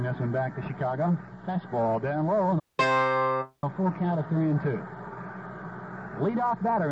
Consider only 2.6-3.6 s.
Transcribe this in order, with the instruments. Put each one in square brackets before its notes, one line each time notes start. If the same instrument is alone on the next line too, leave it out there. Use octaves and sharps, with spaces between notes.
[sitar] C3 C5